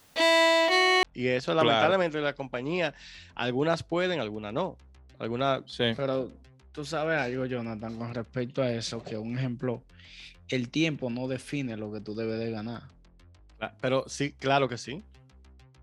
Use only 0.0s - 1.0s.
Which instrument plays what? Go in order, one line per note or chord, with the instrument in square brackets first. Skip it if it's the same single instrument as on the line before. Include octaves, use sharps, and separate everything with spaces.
[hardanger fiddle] E4
F#4